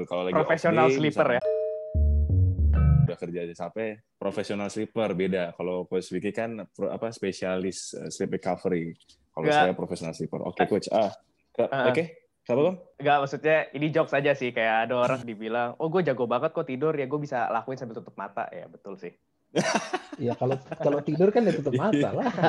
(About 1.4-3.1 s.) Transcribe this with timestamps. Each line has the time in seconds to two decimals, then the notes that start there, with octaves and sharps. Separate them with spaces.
1.41 A4 D#5
1.95 D2
2.30 F#2
2.59 D2
2.74 B2 D3 F3